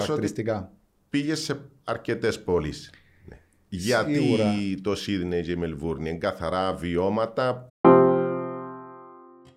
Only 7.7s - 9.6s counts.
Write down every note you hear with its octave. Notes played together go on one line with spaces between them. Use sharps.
C3 F3 C4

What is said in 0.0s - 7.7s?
ότι- χαρακτηριστικά. Πήγες σε αρκετές πόλεις. Ναι. Γιατί Σίγουρα. το Σίδνεϊ και η Μελβούρνη είναι καθαρά βιώματα